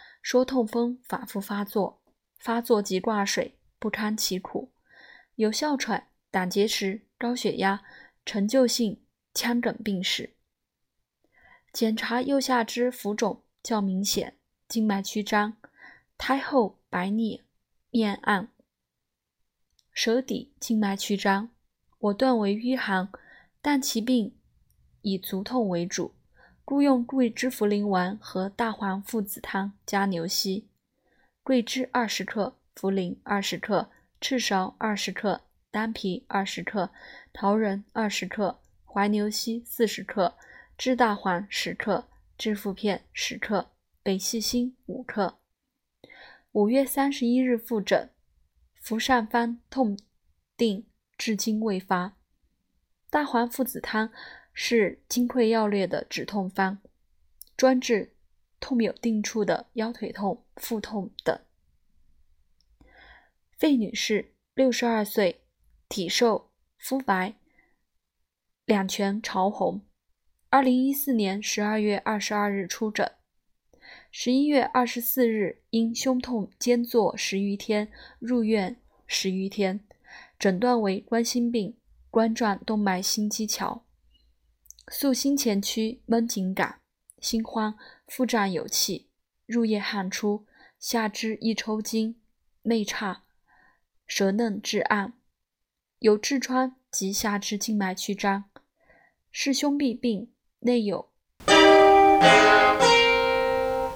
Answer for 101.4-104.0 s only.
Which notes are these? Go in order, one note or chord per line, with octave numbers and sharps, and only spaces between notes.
D#4 G4 D5
G#2 G#3 C4
C4 A#4